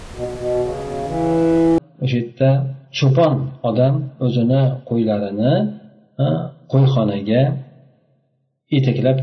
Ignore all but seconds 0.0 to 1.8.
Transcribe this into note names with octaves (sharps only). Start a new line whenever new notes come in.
B2
B2
C#3
E3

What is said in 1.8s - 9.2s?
o'sha yerda cho'pon odam o'zini qo'ylarini qo'yxonaga yetaklab